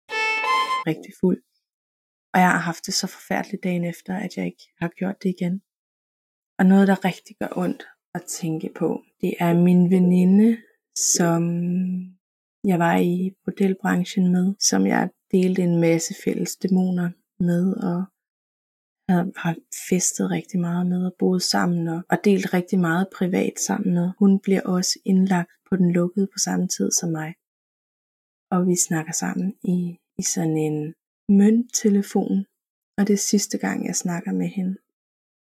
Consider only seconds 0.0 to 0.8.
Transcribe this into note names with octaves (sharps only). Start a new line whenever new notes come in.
A4
C6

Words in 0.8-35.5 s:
rigtig fuld. Og jeg har haft det så forfærdeligt dagen efter, at jeg ikke har gjort det igen. Og noget, der rigtig gør ondt at tænke på, det er min veninde, som jeg var i modelbranchen med, som jeg delte en masse fælles dæmoner med, og havde, har festet rigtig meget med og boet sammen og, og delt rigtig meget privat sammen med. Hun bliver også indlagt på den lukkede på samme tid som mig. Og vi snakker sammen i, i sådan en mønttelefon. Og det er sidste gang, jeg snakker med hende